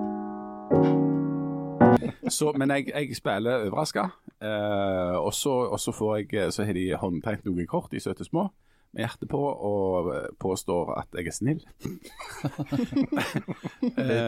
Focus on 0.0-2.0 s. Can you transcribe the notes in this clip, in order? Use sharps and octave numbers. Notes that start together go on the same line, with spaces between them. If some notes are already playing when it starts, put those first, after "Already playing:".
Already playing: G#3 D#4 F#4
D#3 F#3 A#3 C#4
A#2 F#3 B3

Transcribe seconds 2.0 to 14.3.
Så, men jeg, jeg spiller overraska, eh, og, så, får jeg, så har de håndtegnet noen kort i søte små med hjertet på, og eh, påstår at jeg er snill. det,